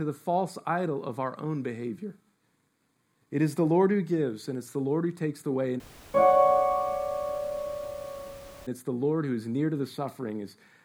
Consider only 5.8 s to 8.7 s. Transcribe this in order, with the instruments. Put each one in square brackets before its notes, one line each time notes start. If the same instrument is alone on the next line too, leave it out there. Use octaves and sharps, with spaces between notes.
[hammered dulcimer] C#5 D5 F#5